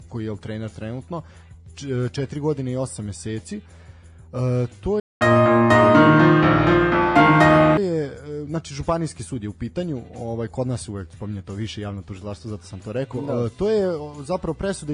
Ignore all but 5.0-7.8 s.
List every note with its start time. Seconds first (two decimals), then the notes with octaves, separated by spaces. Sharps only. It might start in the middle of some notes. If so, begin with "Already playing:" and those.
5.21 A#2 D#5
5.46 A#2
5.70 G#2 D#5
5.95 D#3
6.19 F3
6.43 A#1
6.67 F3
6.92 F2
7.16 D#3 F5
7.40 D#2 D#5